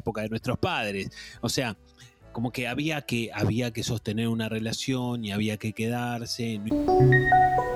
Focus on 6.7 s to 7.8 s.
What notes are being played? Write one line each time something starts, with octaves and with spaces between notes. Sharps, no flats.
D4
F#4
C3
A#6
F#5
B4